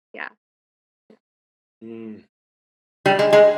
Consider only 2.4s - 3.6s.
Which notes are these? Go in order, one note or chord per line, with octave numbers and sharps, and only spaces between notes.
G3
G#3
G#3